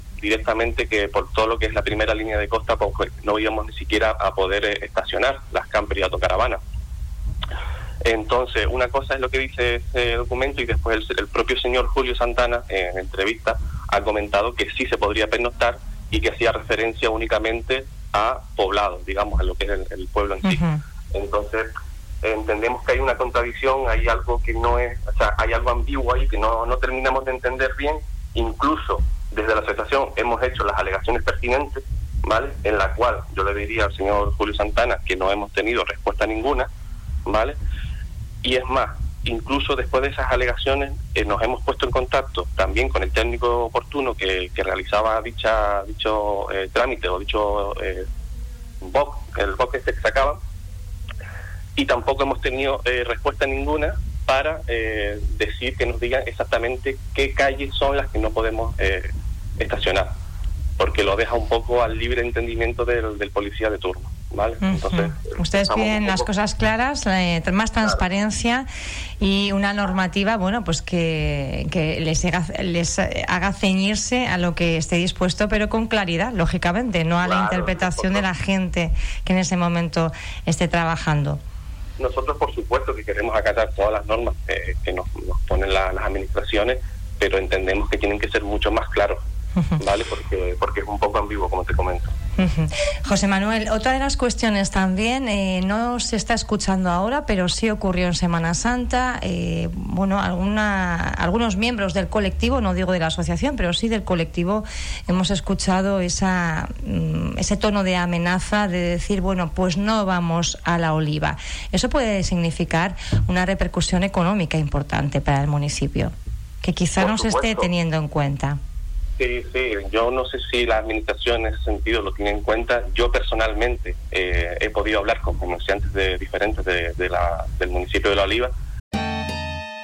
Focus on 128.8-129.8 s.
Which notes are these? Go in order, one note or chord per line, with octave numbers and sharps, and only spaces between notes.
E2 D3 A3 C#4 D#5 F#5 G5 A5
A#5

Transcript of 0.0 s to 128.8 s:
directamente que por todo lo que es la primera línea de costa pues, no íbamos ni siquiera a poder eh, estacionar las camper y autocaravanas. Entonces, una cosa es lo que dice ese documento y después el, propio señor Julio Santana en entrevista ha comentado que sí se podría pernoctar y que hacía referencia únicamente a poblado, digamos, a lo que es el, pueblo en sí. Entonces, entendemos que hay una contradicción, hay algo que no es, o sea, hay algo ambiguo ahí que no, no terminamos de entender bien, incluso desde la asociación hemos hecho las alegaciones pertinentes, ¿vale? En la cual yo le diría al señor Julio Santana que no hemos tenido respuesta ninguna, ¿vale? Y es más, incluso después de esas alegaciones eh, nos hemos puesto en contacto también con el técnico oportuno que, realizaba dicha dicho eh, trámite o dicho eh, el BOC este que sacaban, y tampoco hemos tenido eh, respuesta ninguna para decir que nos digan exactamente qué calles son las que no podemos estacionar, porque lo deja un poco al libre entendimiento del policía de turno. ¿Vale? Entonces, Ustedes piden las cosas claras, más transparencia y una normativa, bueno, pues que, que les, haga, les haga ceñirse a lo que esté dispuesto, pero con claridad, lógicamente, no a la interpretación de la gente que en ese momento esté trabajando. Nosotros, por supuesto, que queremos acatar todas las normas que nos, ponen las administraciones, pero entendemos que tienen que ser mucho más claros, ¿vale? Porque, porque es un poco ambiguo, como te comento. José Manuel, otra de las cuestiones también, eh, no se está escuchando ahora, pero sí ocurrió en Semana Santa. Eh, bueno, alguna, algunos miembros del colectivo, no digo de la asociación, pero sí del colectivo, hemos escuchado esa, mm, ese tono de amenaza de decir, bueno, pues no vamos a la oliva. Eso puede significar una repercusión económica importante para el municipio, que quizá no se esté teniendo en cuenta. Sí, sí, yo no sé si la administración en ese sentido lo tiene en cuenta. Yo personalmente eh, he podido hablar con comerciantes de, diferentes de, la, del municipio de La Oliva